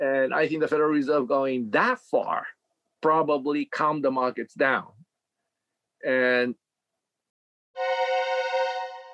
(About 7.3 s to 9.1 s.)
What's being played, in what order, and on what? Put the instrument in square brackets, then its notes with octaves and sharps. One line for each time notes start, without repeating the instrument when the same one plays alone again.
[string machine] C5 F#5 A#5